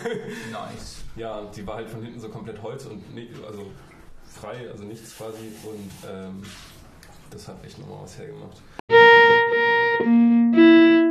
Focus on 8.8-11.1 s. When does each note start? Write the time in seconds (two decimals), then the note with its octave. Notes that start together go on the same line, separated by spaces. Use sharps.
8.92 A#4
9.49 A#4
10.03 A#3
10.55 E4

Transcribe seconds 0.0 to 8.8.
Nice. Ja, und die war halt von hinten so komplett Holz und also frei, also nichts quasi. Und ähm, das hat echt nochmal was hergemacht.